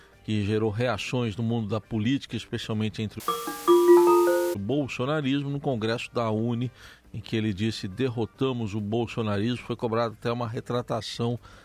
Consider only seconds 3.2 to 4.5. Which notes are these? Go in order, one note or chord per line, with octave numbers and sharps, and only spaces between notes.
A#4 D6
D4
F4 D6
F4
A5
A4 A#5
C5